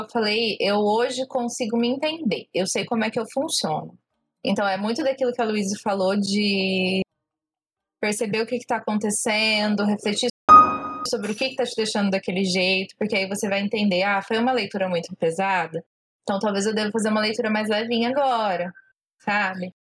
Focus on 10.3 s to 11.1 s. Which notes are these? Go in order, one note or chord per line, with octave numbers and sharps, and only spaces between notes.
D#6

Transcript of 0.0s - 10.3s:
eu falei, eu hoje consigo me entender, eu sei como é que eu funciono. Então é muito daquilo que a Luísa falou de perceber o que está acontecendo, refletir